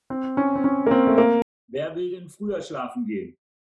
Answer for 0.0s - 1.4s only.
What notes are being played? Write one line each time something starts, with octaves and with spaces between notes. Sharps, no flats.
C4
C#4
C4
C#4
A#3
C4
A3
A#3